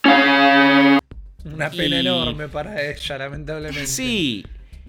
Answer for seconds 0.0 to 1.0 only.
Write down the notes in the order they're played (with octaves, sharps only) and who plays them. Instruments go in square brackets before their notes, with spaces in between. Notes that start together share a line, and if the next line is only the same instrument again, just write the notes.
[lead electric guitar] C#4 F5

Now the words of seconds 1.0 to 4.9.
Una pena enorme para ella, lamentablemente. Sí.